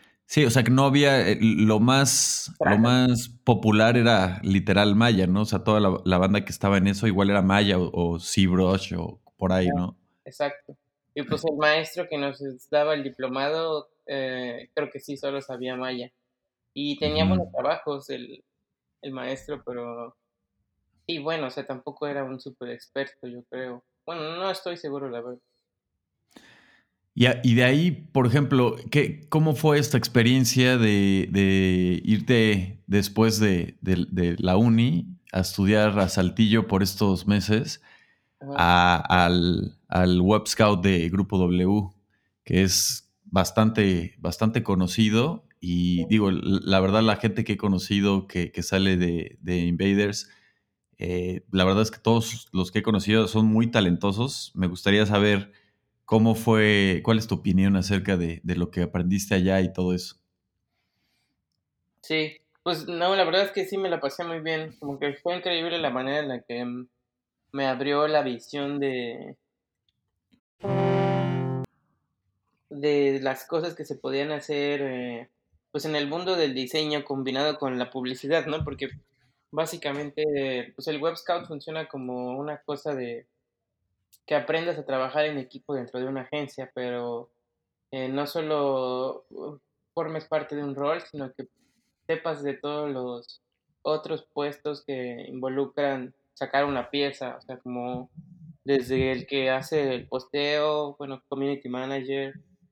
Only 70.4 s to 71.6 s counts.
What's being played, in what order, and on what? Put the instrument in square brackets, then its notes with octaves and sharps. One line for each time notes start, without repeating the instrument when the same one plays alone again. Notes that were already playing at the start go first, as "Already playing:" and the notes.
[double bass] C3 [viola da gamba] F3 [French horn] G3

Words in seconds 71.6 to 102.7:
de las cosas que se podían hacer eh, pues en el mundo del diseño combinado con la publicidad, ¿no? Porque básicamente pues el Web Scout funciona como una cosa de que aprendas a trabajar en equipo dentro de una agencia, pero eh, no solo uh, formes parte de un rol, sino que sepas de todos los otros puestos que involucran sacar una pieza, o sea, como desde el que hace el posteo, bueno, community manager,